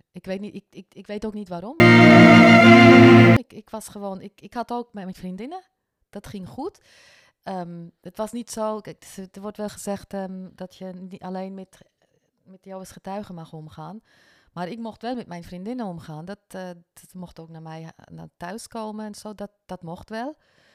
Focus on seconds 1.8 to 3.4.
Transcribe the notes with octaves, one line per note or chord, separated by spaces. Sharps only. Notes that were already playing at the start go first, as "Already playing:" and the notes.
Already playing: A#2 F3 D#4 F5
A#2 F3 C4 F4